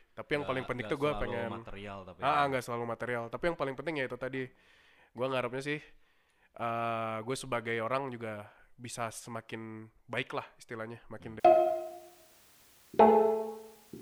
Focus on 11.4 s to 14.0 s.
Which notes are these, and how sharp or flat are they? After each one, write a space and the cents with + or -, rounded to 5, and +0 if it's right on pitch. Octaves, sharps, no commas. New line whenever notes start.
F4 +0 D#5 +45
A3 +0 G#4 +0